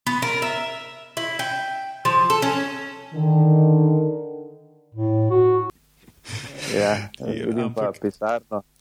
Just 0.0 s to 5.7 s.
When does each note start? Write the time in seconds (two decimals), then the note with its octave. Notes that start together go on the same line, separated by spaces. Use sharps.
0.07 B3
0.22 A#4
0.42 E5
1.17 E4
1.39 G5
2.05 F3
2.30 A4
2.42 C#4
3.14 D3 D#3
4.95 A2
5.30 F#4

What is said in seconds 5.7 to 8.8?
ja, vidim ampak... pa pisarno,